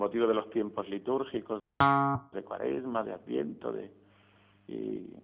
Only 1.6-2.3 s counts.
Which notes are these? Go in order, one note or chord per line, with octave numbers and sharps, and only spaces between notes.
C#3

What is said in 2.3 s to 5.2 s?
de cuaresma, de adviento, de y